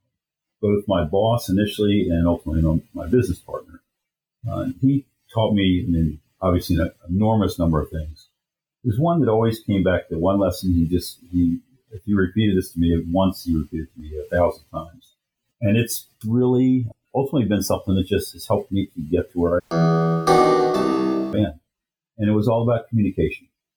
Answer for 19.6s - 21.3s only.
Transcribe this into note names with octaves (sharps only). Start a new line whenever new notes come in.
E2
B2 D#3 D4 F#4 G4
C2 A5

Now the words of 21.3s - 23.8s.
I am. And it was all about communication.